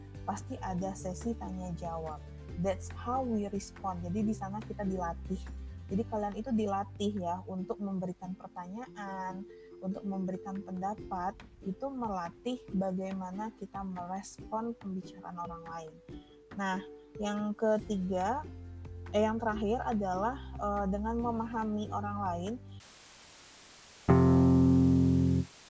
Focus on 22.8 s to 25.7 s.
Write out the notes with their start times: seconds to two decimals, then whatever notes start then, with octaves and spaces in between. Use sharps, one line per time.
24.09 F2 C3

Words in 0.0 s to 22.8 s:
pasti ada sesi tanya jawab. That's how we respond. Jadi di sana kita dilatih. Jadi kalian itu dilatih ya untuk memberikan pertanyaan untuk memberikan pendapat itu melatih bagaimana kita merespon pembicaraan orang lain. Nah yang ketiga eh, yang terakhir adalah uh, dengan memahami orang lain